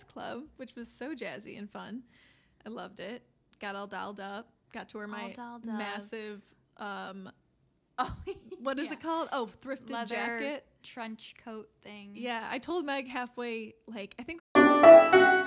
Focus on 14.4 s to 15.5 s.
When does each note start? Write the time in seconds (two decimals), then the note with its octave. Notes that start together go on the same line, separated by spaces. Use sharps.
14.55 D4 D5
14.83 E4 E5
15.13 F#4 F#5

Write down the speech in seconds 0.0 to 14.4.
club, which was so jazzy and fun. I loved it. Got all dolled up. Got to wear All my massive um, Oh, what is yeah. it called? Oh, thrifted Leather jacket. Trench coat thing. Yeah, I told Meg halfway, like, I think